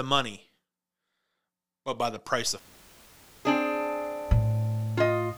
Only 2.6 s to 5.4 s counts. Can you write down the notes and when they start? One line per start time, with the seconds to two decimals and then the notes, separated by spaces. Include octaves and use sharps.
3.45 C4 D4 G#4
4.31 A2
4.97 F4 D#5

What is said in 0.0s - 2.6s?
money but by the price of